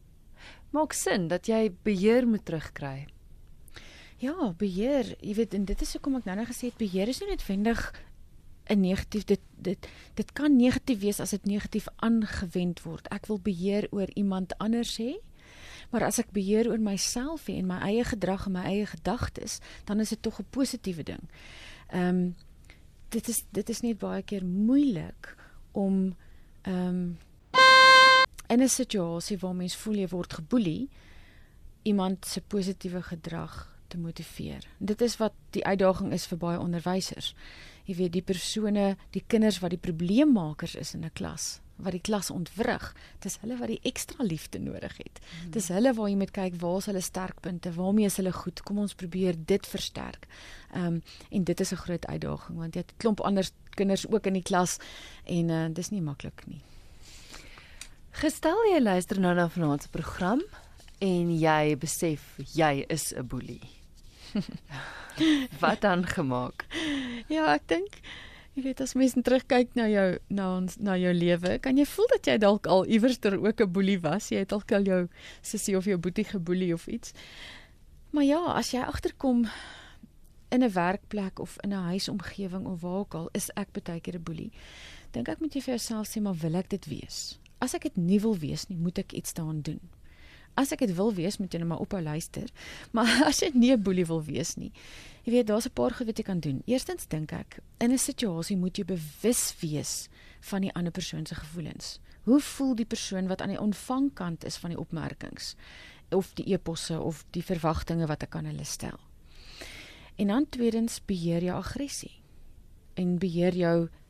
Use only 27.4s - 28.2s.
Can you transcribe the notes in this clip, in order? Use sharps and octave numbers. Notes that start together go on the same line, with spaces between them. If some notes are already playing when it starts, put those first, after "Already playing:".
C5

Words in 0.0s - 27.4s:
Maak sin dat jy beheer moet terugkry. Ja, beheer, jy weet en dit is hoekom ek nou net gesê het beheer is nie noodwendig 'n negatief dit dit dit kan negatief wees as dit negatief aangewend word. Ek wil beheer oor iemand anders hê. Maar as ek beheer oor myself en my eie gedrag en my eie gedagtes, dan is dit tog 'n positiewe ding. Ehm um, dit is dit is net baie keer moeilik om ehm um,